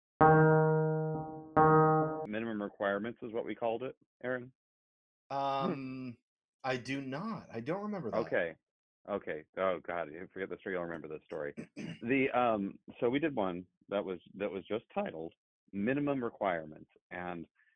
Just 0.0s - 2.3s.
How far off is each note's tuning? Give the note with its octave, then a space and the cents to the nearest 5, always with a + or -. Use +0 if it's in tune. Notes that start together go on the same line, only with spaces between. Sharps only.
D#3 +10
D#3 +5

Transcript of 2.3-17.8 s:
Minimum requirements is what we called it, Aaron. Um, I do not. I don't remember that. Okay. Okay. Oh God, I forget the story. I'll remember the story. the um. So we did one that was that was just titled minimum requirements, and